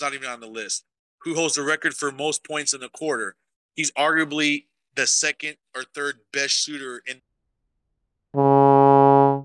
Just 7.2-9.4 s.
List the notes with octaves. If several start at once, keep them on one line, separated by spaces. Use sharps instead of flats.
C#3